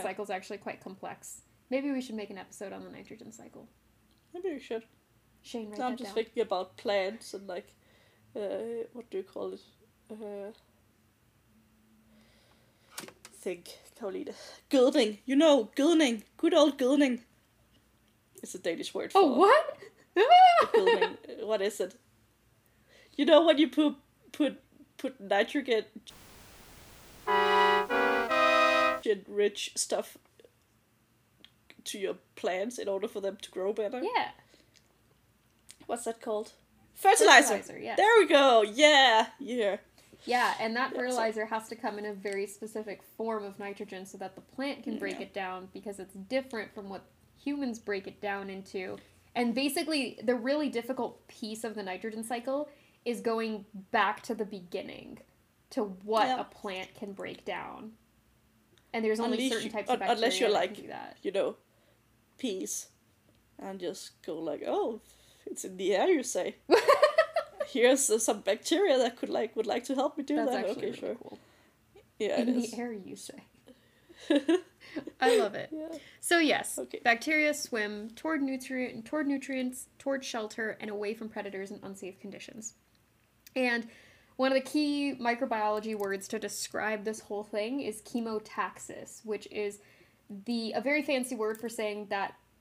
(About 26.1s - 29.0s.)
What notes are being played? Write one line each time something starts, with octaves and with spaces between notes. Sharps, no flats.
G3 F#4 G#4 B5
A#3 B3 C#4 G4 B4
C4 E4 D#5 E5 D#6